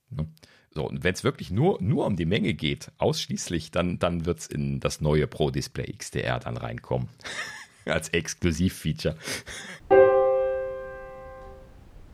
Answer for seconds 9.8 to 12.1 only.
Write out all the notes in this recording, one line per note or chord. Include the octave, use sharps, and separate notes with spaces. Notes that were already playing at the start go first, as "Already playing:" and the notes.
G4 C5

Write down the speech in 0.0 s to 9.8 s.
Ne? So, und wenn es wirklich nur, nur um die Menge geht, ausschließlich, dann, dann wird es in das neue Pro Display XDR dann reinkommen. Als Exklusivfeature.